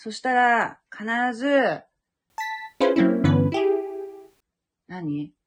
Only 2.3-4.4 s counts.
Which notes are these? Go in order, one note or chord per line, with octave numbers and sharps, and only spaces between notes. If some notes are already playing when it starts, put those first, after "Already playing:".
A5 B6
C#4 E4 F4 G#4 B4 C5
F#3 A#3 C4 C#4 E4
G2 D3 E3 B3 C#4 B4
E4 G4 G#4